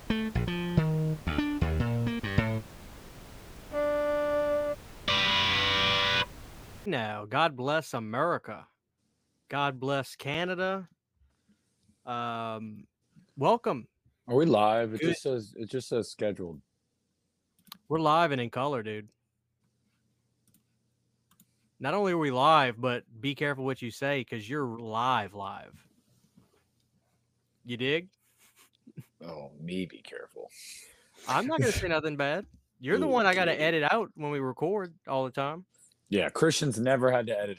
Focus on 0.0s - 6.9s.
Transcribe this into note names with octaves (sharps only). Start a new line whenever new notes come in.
A3
A#1
F3
D#3
D2
D4
D#2
A#2
A#3
G2
A2
D4
B4 D5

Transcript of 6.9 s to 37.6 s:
now. God bless America. God bless Canada. Um, welcome. Are we live? It Good. just says it just says scheduled. We're live and in color, dude. Not only are we live, but be careful what you say because you're live, live. You dig? Oh, me be careful. I'm not gonna say nothing bad. You're the one I got to edit out when we record all the time. Yeah, Christian's never had to edit